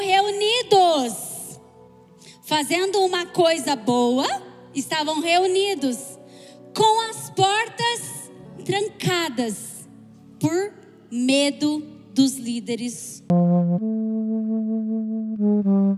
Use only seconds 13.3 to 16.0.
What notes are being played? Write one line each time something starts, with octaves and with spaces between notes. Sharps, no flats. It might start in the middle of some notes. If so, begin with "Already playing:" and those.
Already playing: F3
A3
G#3
G3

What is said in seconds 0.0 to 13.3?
reunidos, fazendo uma coisa boa, estavam reunidos, com as portas trancadas, por medo dos líderes